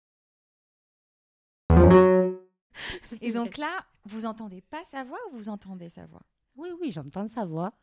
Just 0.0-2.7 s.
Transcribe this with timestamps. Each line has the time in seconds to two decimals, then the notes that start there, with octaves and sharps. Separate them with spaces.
1.70 E2
1.77 F3
1.84 F#2
1.90 F#3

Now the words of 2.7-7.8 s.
Et donc là, vous entendez pas sa voix ou vous entendez sa voix? Oui, oui, j'entends sa voix.